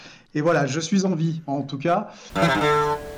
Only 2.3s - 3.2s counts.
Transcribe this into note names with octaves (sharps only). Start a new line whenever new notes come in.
F#2
E3
C3
G2
D3